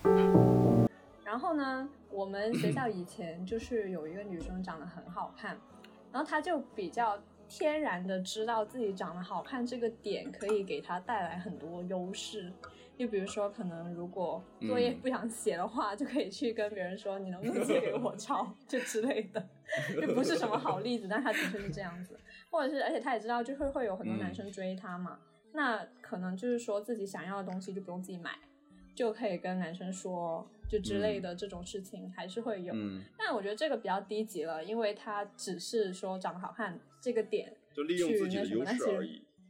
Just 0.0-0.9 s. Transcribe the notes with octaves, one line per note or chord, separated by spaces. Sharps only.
F#3 G4 A4
B1
A#2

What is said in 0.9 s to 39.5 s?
然后呢，我们学校以前就是有一个女生长得很好看，然后她就比较天然的知道自己长得好看这个点可以给她带来很多优势。就比如说，可能如果作业不想写的话，就可以去跟别人说：“你能不能借给我抄？”就之类的，就不是什么好例子，但她的确是这样子。或者是，而且她也知道，就会会有很多男生追她嘛，那可能就是说自己想要的东西就不用自己买，就可以跟男生说，就之类的这种事情还是会有。嗯但我觉得这个比较低级了，因为他只是说长得好看这个点就利用自己的优势而已。